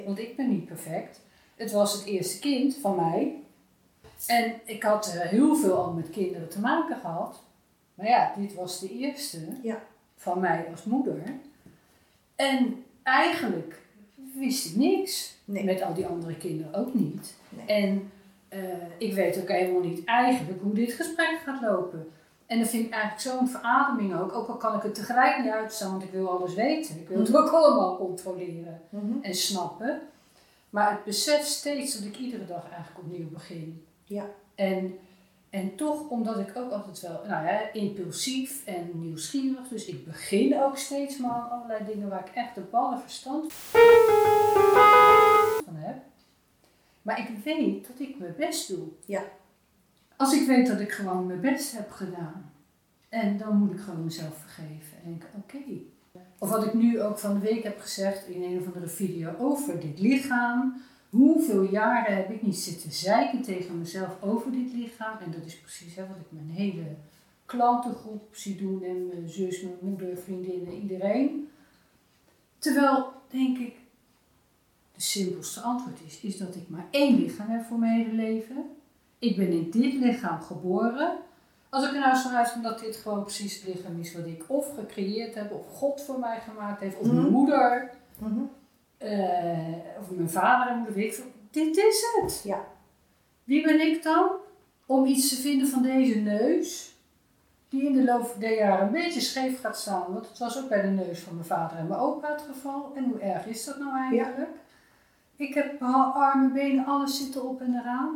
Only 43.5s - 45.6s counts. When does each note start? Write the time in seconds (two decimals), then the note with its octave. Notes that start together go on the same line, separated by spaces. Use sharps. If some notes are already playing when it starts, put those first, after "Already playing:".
43.75 A4 A#4
43.92 A4
44.08 G#4
44.25 G#4
44.56 G4
44.59 G#4
44.75 G#4 B4
44.93 B4
45.09 A4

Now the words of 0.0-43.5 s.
Want ik ben niet perfect. Het was het eerste kind van mij. En ik had eh, heel veel al met kinderen te maken gehad. Maar ja, dit was de eerste Ja. van mij als moeder. En eigenlijk wist ik niks. Nee. Met al die andere kinderen ook niet. Nee. En eh, ik weet ook helemaal niet eigenlijk hoe dit gesprek gaat lopen. En dat vind ik eigenlijk zo'n verademing ook. Ook al kan ik het tegelijk niet uitstaan, want ik wil alles weten. Ik wil het Mhm. ook allemaal controleren Mhm. en snappen. Maar het besef steeds dat ik iedere dag eigenlijk opnieuw begin. Ja. En, en toch, omdat ik ook altijd wel, nou ja, impulsief en nieuwsgierig. Dus ik begin ook steeds maar aan allerlei dingen waar ik echt de ballen verstand